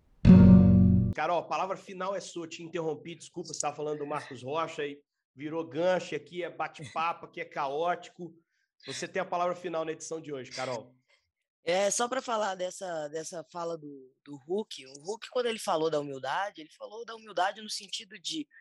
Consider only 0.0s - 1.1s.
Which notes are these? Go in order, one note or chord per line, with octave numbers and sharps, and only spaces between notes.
F#1 A#2 F#3